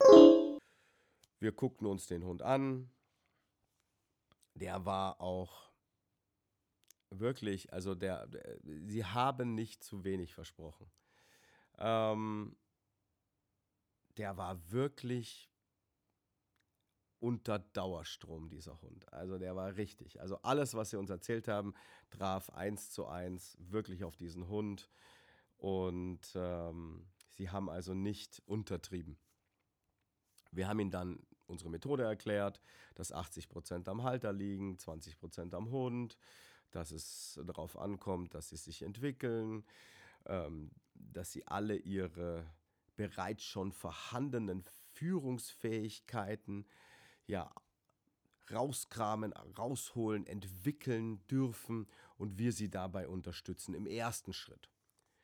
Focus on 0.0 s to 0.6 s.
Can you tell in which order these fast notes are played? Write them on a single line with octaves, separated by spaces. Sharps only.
C#5 C5 G#4 E4 D4